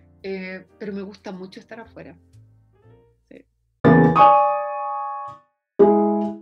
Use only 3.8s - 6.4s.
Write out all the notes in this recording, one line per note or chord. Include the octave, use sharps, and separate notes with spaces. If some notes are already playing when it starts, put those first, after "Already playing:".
E2 C#3 A#3 A#4 A6
D5 G#5 C#6 D#6
G#3 E4 G#4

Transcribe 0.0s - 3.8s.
eh, pero me gusta mucho estar afuera.